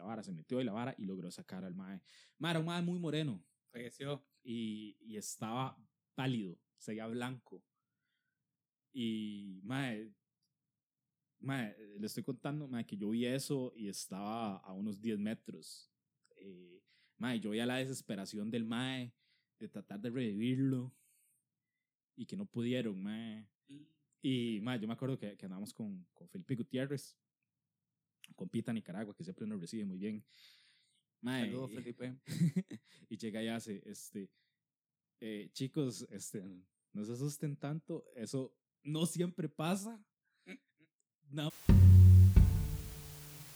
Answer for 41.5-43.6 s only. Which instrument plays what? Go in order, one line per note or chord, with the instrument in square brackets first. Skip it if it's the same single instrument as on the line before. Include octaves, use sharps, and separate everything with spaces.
[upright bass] F#2
D3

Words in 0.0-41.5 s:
la vara, se metió y la vara y logró sacar al mae. Mae, era un mae muy moreno Falleció. y, y estaba pálido, seguía blanco. Y, mae, mae, le estoy contando, mae, que yo vi eso y estaba a unos 10 metros. Eh, mae, yo veía la desesperación del mae de tratar de revivirlo y que no pudieron, mae. Y, mae, yo me acuerdo que, que andábamos con, con Felipe Gutiérrez, con Pita Nicaragua, que siempre nos recibe muy bien. Mae, Saludos, Felipe. y llega y hace, este, eh, chicos, este, no se asusten tanto, eso no siempre pasa. Nada